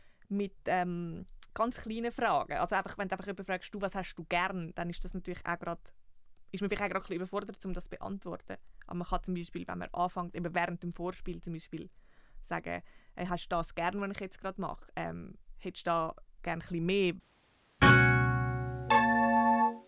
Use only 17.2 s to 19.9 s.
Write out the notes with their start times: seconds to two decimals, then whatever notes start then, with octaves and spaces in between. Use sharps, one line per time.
17.82 C#2 B2 F#3 C#4 F#4 G#5
18.90 A#3 C#5 A5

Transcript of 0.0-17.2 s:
mit ähm, ganz kleinen Fragen. Also einfach, wenn du einfach jemanden fragst, du, was hast du gern, dann ist das natürlich auch gerade ist man vielleicht auch gerade überfordert, um das zu beantworten. Aber man kann zum Beispiel, wenn man anfängt, eben während dem Vorspiel zum Beispiel sagen, hey, hast du das gern, was ich jetzt gerade mache? Ähm, hättest du da gerne ein mehr?